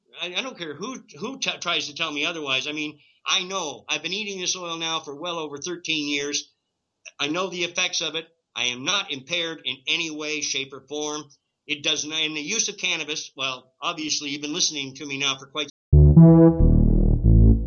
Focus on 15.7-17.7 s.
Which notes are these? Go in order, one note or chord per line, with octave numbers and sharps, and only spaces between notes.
D2
E3
D#1
A1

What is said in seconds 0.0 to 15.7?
I, I don't care who, who t- tries to tell me otherwise. I mean, I know I've been eating this oil now for well over 13 years. I know the effects of it. I am not impaired in any way, shape, or form. It does not. And the use of cannabis, well, obviously you've been listening to me now for quite